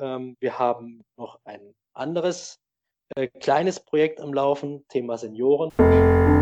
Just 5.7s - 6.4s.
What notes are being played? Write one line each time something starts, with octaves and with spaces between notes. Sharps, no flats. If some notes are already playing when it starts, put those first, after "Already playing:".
F1
D3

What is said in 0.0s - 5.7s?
Ähm, wir haben noch ein anderes äh, kleines Projekt am Laufen, Thema Senioren.